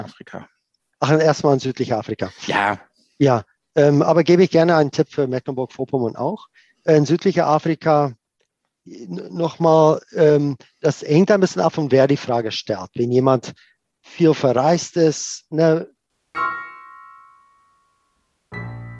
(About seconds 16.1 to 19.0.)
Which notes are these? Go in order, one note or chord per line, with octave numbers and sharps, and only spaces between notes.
C6 C#6 E6 F6 A#6 C#7
A#1 B6